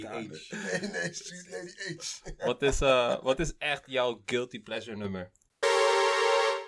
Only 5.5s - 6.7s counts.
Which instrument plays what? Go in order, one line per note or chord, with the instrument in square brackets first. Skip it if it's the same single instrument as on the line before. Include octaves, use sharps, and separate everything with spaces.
[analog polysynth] G4 A4 A#4 C#5 A#5 C6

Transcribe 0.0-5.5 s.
H. Nee, nee, Sweet Lady H. Wat is, eh, wat is echt jouw guilty pleasure nummer?